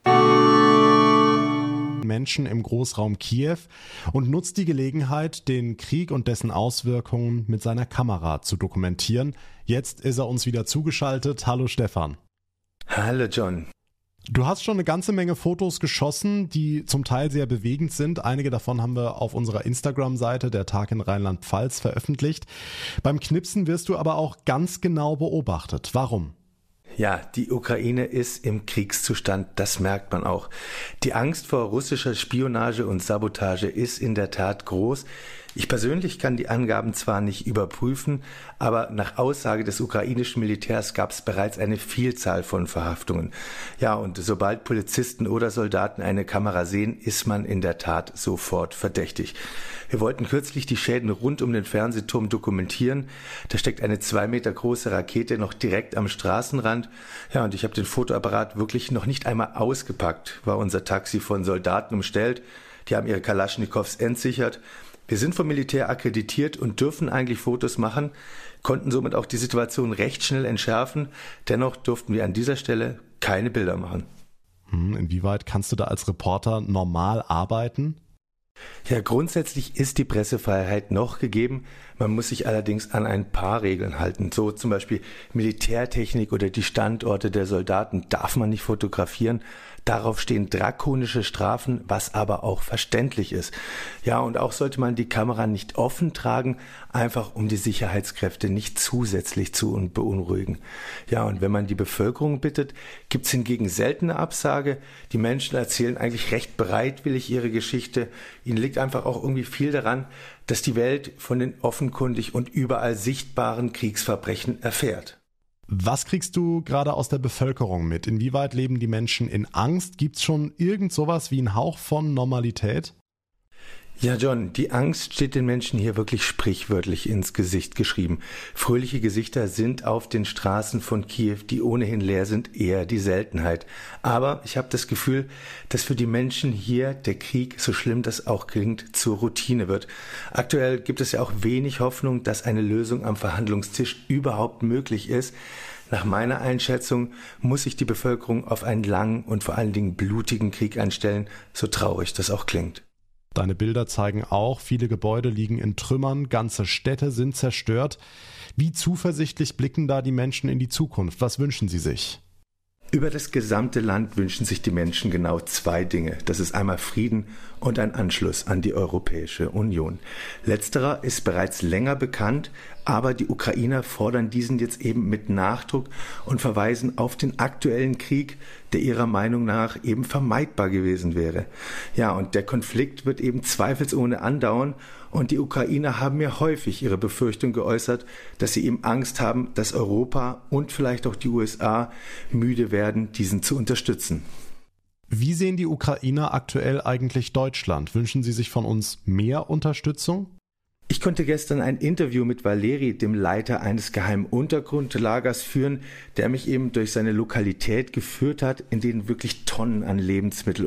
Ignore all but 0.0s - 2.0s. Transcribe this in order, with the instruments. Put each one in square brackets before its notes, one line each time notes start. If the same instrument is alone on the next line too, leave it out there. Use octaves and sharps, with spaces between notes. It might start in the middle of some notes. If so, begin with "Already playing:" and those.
[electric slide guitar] B2 D3 [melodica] A3 D5 C#6 [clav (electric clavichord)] F#4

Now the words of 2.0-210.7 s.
Menschen im Großraum Kiew und nutzt die Gelegenheit, den Krieg und dessen Auswirkungen mit seiner Kamera zu dokumentieren. Jetzt ist er uns wieder zugeschaltet. Hallo Stefan. Hallo John. Du hast schon eine ganze Menge Fotos geschossen, die zum Teil sehr bewegend sind. Einige davon haben wir auf unserer Instagram-Seite der Tag in Rheinland-Pfalz veröffentlicht. Beim Knipsen wirst du aber auch ganz genau beobachtet. Warum? Ja, die Ukraine ist im Kriegszustand, das merkt man auch. Die Angst vor russischer Spionage und Sabotage ist in der Tat groß. Ich persönlich kann die Angaben zwar nicht überprüfen, aber nach Aussage des ukrainischen Militärs gab es bereits eine Vielzahl von Verhaftungen. Ja, und sobald Polizisten oder Soldaten eine Kamera sehen, ist man in der Tat sofort verdächtig. Wir wollten kürzlich die Schäden rund um den Fernsehturm dokumentieren. Da steckt eine zwei Meter große Rakete noch direkt am Straßenrand. Ja, und ich habe den Fotoapparat wirklich noch nicht einmal ausgepackt, war unser Taxi von Soldaten umstellt. Die haben ihre Kalaschnikows entsichert Wir sind vom Militär akkreditiert und dürfen eigentlich Fotos machen, konnten somit auch die Situation recht schnell entschärfen. Dennoch durften wir an dieser Stelle keine Bilder machen. Hm, inwieweit kannst du da als Reporter normal arbeiten? Ja, grundsätzlich ist die Pressefreiheit noch gegeben. Man muss sich allerdings an ein paar Regeln halten. So zum Beispiel Militärtechnik oder die Standorte der Soldaten darf man nicht fotografieren. Darauf stehen drakonische Strafen, was aber auch verständlich ist. Ja, und auch sollte man die Kamera nicht offen tragen, einfach um die Sicherheitskräfte nicht zusätzlich zu beunruhigen. Ja, und wenn man die Bevölkerung bittet, gibt's hingegen seltene Absage. Die Menschen erzählen eigentlich recht bereitwillig ihre Geschichte. Ihnen liegt einfach auch irgendwie viel daran, dass die Welt von den offenkundig und überall sichtbaren Kriegsverbrechen erfährt. Was kriegst du gerade aus der Bevölkerung mit? Inwieweit leben die Menschen in Angst? Gibt es schon irgend sowas wie einen Hauch von Normalität? Ja, John, die Angst steht den Menschen hier wirklich sprichwörtlich ins Gesicht geschrieben. Fröhliche Gesichter sind auf den Straßen von Kiew, die ohnehin leer sind, eher die Seltenheit. Aber ich habe das Gefühl, dass für die Menschen hier der Krieg, so schlimm das auch klingt, zur Routine wird. Aktuell gibt es ja auch wenig Hoffnung, dass eine Lösung am Verhandlungstisch überhaupt möglich ist. Nach meiner Einschätzung muss sich die Bevölkerung auf einen langen und vor allen Dingen blutigen Krieg einstellen, so traurig das auch klingt. Deine Bilder zeigen auch, viele Gebäude liegen in Trümmern, ganze Städte sind zerstört. Wie zuversichtlich blicken da die Menschen in die Zukunft? Was wünschen sie sich? Über das gesamte Land wünschen sich die Menschen genau zwei Dinge. Das ist einmal Frieden und ein Anschluss an die Europäische Union. Letzterer ist bereits länger bekannt, aber die Ukrainer fordern diesen jetzt eben mit Nachdruck und verweisen auf den aktuellen Krieg, der ihrer Meinung nach eben vermeidbar gewesen wäre. Ja, und der Konflikt wird eben zweifelsohne andauern und die Ukrainer haben mir häufig ihre Befürchtung geäußert, dass sie eben Angst haben, dass Europa und vielleicht auch die USA müde werden, diesen zu unterstützen. Wie sehen die Ukrainer aktuell eigentlich Deutschland? Wünschen sie sich von uns mehr Unterstützung? Ich konnte gestern ein Interview mit Valeri, dem Leiter eines geheimen Untergrundlagers, führen, der mich eben durch seine Lokalität geführt hat, in denen wirklich Tonnen an Lebensmittel